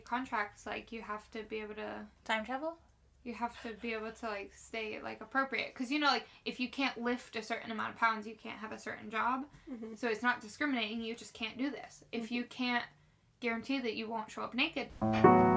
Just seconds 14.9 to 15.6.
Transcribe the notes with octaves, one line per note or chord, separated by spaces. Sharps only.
A2
F#3 B3 F#4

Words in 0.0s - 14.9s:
contracts. Like you have to be able to. Time travel. You have to be able to like stay like appropriate because you know like if you can't lift a certain amount of pounds you can't have a certain job Mhm. so it's not discriminating you just can't do this if you can't guarantee that you won't show up naked